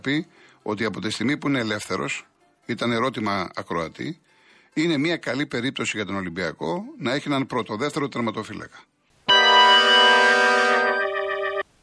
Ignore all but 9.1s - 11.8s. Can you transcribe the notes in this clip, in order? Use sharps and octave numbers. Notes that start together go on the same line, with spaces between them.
A#3 B3 G4 D5 D#5 B5 G6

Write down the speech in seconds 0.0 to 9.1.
πει ότι από τη στιγμή που είναι ελεύθερος, ήταν ερώτημα ακροατή, είναι μια καλή περίπτωση για τον Ολυμπιακό να έχει έναν πρώτο, δεύτερο τερματοφύλακα.